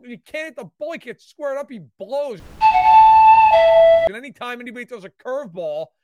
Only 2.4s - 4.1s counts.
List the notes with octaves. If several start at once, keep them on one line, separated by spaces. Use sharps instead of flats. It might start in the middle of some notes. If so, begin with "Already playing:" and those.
A5
F#5
A5
E5